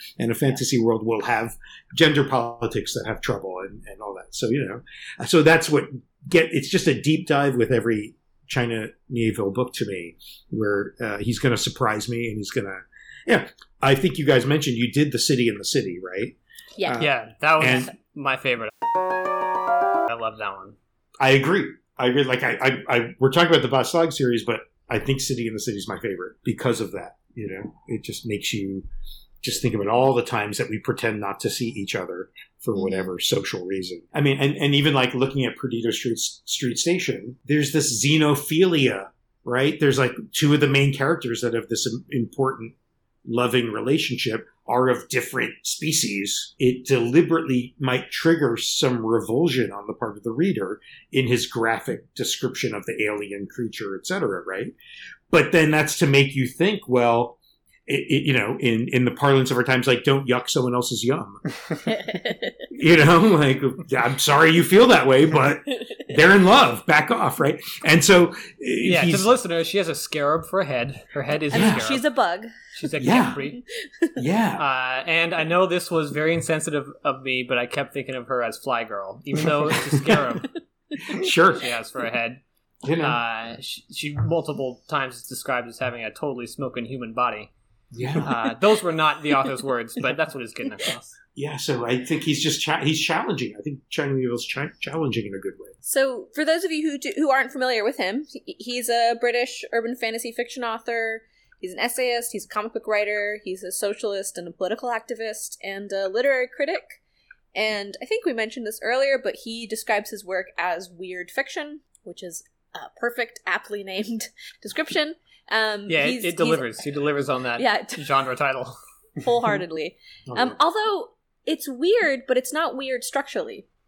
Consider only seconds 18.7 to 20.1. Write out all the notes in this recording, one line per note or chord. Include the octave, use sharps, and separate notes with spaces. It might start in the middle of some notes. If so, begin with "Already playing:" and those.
A#5
F#3
G#5
D5
A#5
B5
F5
G4
E4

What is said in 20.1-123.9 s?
I love that one. I agree. I agree. Like I, I, I we're talking about the Bas-Lag series, but I think City in the City is my favorite because of that. You know, it just makes you just think about all the times that we pretend not to see each other for Mhm. whatever social reason. I mean, and, and even like looking at Perdido Street Street Station, there's this xenophilia, right? There's like two of the main characters that have this important loving relationship are of different species, it deliberately might trigger some revulsion on the part of the reader in his graphic description of the alien creature, etc. Right? But then that's to make you think, well, it, it, you know, in in the parlance of our times, like don't yuck someone else's yum. You know, like I'm sorry you feel that way, but they're in love. Back off, right? And so, uh, Yeah, to the listeners, she has a scarab for a head. Her head is I a mean, scarab. she's a bug. She's a Yeah. Khepri. yeah, Uh, and I know this was very insensitive of me, but I kept thinking of her as Fly Girl, even though it's a scarab sure. she has for a head. You know, Uh, she, she multiple times is described as having a totally smoking human body. Yeah. Uh, those were not the author's words, but that's what it's getting across. Yeah, so I think he's just cha- he's challenging. I think China Mieville's cha- challenging in a good way. So, for those of you who do, who aren't familiar with him, he- he's a British urban fantasy fiction author. He's an essayist. He's a comic book writer. He's a socialist and a political activist and a literary critic. And I think we mentioned this earlier, but he describes his work as weird fiction, which is a perfect, aptly named description. Um, Yeah, it, it delivers. He delivers on that Yeah, genre title. wholeheartedly. Um, although it's weird, but it's not weird structurally.